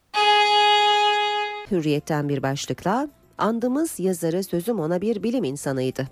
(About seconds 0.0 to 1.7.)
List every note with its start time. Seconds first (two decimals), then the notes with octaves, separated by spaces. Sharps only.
0.14 G#4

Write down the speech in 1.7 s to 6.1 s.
hürriyetten bir başlıkla. Andımız yazarı sözüm ona bir bilim insanıydı.